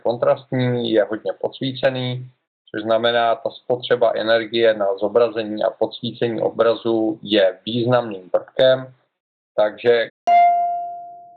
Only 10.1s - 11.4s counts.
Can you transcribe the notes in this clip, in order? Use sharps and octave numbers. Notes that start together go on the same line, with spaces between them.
F5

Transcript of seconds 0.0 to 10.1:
kontrastní, je hodně podsvícený, což znamená, ta spotřeba energie na zobrazení a podsvícení obrazu je významným prvkem. Takže